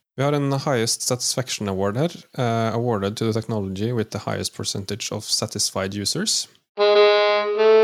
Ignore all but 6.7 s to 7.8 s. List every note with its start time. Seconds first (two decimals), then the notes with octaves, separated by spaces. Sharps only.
6.80 G#3
6.95 G#3
7.58 A3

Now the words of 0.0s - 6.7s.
Vi har en Highest Satisfaction Award her. uh, awarded to the technology with the highest percentage of satisfied users.